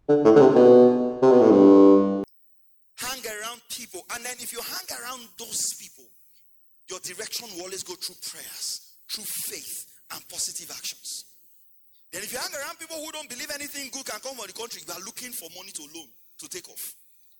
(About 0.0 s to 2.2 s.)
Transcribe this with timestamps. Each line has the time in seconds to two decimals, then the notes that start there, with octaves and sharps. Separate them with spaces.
0.09 D3
0.24 A2
0.35 D3
0.40 C3
0.55 B2
1.22 C3
1.31 B2
1.41 A2
1.51 G2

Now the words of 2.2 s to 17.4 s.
hang around people. And then if you hang around those people, your direction will always go through prayers, through faith, and positive actions. Then if you hang around people who don't believe anything good can come from the country, you are looking for money to loan, to take off.